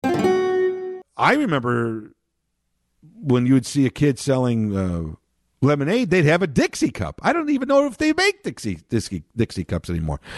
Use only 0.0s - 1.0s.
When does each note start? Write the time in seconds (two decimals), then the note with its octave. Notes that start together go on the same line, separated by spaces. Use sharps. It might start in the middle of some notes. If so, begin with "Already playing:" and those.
0.04 C4
0.09 F4
0.14 D3
0.19 A3
0.24 F#4